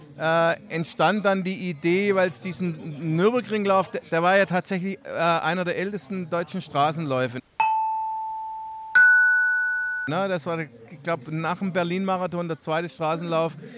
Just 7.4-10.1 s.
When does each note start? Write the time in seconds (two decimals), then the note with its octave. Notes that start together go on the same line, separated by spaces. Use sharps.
7.60 A5
8.95 F#6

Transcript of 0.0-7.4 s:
äh, entstand dann die Idee, weil es diesen Nürburgringlauf, der, der war ja tatsächlich äh, einer der ältesten deutschen Straßenläufe.